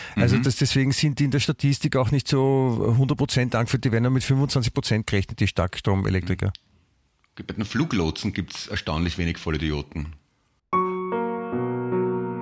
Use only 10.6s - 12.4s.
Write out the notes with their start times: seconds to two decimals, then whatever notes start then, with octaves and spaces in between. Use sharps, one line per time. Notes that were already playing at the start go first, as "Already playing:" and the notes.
10.73 F#3 C#6
11.12 A#3
11.52 B2
11.92 F#3